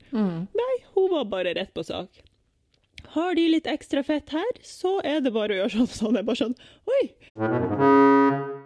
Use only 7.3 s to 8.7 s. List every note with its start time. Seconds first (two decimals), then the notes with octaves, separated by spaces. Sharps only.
7.38 A2
7.48 B2
7.57 F#2
7.67 G#2
7.76 C#3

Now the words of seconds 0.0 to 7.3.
Mm. Nei, hun var bare rett på sak. Har de litt ekstra fett her, så er det bare å gjøre sånn sånn. Jeg bare sånn Oi,